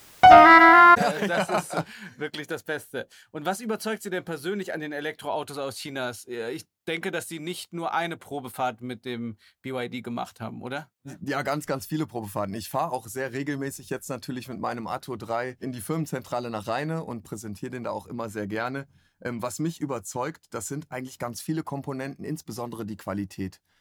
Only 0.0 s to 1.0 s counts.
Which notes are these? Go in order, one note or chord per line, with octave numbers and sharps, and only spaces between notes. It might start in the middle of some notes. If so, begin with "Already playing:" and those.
F#5
D#4 F5
E4
E4
F4